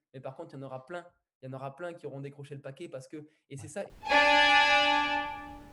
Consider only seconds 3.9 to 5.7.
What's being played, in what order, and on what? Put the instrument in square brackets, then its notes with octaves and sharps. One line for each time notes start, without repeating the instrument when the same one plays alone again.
[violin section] D4 G#5 A5